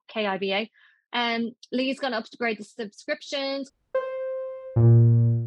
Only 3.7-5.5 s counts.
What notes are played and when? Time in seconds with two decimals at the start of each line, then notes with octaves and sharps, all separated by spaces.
3.95 C5
4.76 A#2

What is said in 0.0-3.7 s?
K I V A. Um, Lee's going to upgrade the subscriptions.